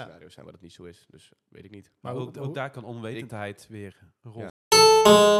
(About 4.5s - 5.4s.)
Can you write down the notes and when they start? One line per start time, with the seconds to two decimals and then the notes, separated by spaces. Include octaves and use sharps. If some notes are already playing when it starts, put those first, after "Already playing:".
4.72 A4
5.06 G#3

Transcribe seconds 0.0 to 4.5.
scenario's zijn waar dat niet zo is. Dus weet ik niet. Maar, ook, ook daar kan onwetendheid weer een rol Ja.